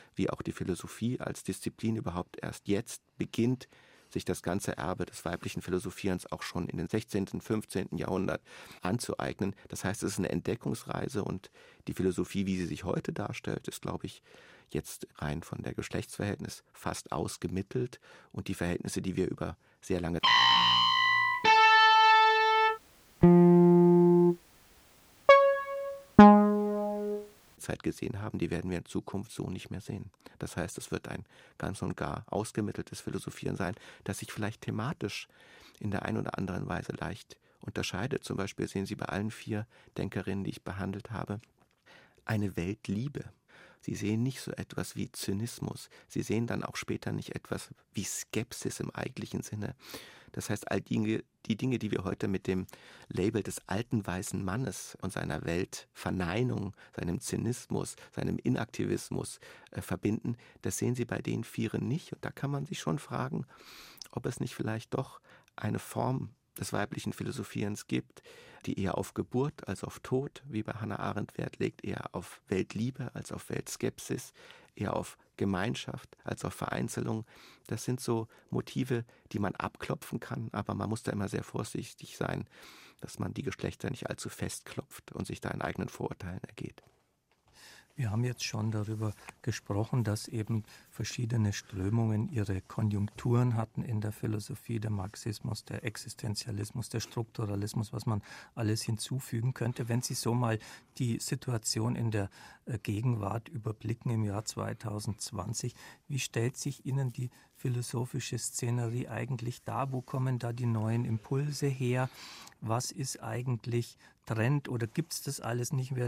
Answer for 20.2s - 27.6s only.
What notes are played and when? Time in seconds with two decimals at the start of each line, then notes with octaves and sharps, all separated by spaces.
20.24 B5 C6
21.45 A4
23.23 F3
25.29 C#5
26.19 G#3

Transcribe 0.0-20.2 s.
wie auch die Philosophie als Disziplin überhaupt erst jetzt beginnt, sich das ganze Erbe des weiblichen Philosophierens auch schon in den 16., 15. Jahrhundert anzueignen. Das heißt, es ist eine Entdeckungsreise und die Philosophie, wie sie sich heute darstellt, ist, glaube ich, jetzt rein von der Geschlechtsverhältnis fast ausgemittelt und die Verhältnisse, die wir über sehr lange